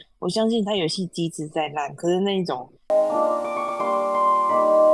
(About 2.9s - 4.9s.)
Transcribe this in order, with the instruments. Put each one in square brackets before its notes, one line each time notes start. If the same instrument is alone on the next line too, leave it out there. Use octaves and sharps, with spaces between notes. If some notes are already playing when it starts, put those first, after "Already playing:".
Already playing: [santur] G#3 C4 D#4 A#5
A#3 D4 F4
D6
C#6
D6
G3 A#3 D4 C6
C6
G3 A#3 D#4 B5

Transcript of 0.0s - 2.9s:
我相信它游戏机制再烂，可是那一种